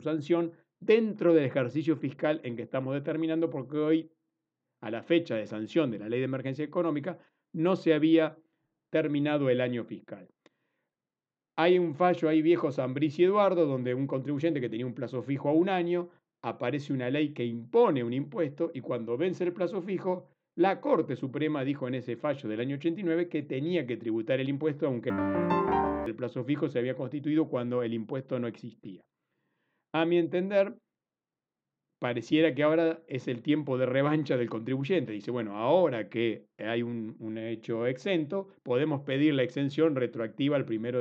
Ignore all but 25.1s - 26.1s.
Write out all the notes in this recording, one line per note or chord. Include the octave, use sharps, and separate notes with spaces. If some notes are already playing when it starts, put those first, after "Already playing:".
Already playing: G2
D4
F3
G3 A5 C6
D2 G5 A#5
D4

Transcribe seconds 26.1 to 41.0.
el plazo fijo se había constituido cuando el impuesto no existía. A mi entender, pareciera que ahora es el tiempo de revancha del contribuyente. Dice, bueno, ahora que hay un, hecho exento, podemos pedir la exención retroactiva al primero